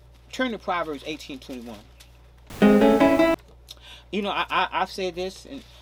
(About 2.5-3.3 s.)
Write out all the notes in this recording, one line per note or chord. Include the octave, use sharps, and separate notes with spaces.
G#3 C4
A3 C#4
C#4 E4
E4